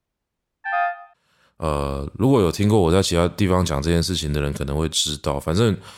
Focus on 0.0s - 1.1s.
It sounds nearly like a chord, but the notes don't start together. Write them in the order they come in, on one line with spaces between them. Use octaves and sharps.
A5 G5 F5 D#6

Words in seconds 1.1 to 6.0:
呃，如果有听过我在其他地方讲这件事情的人，可能会知道，反正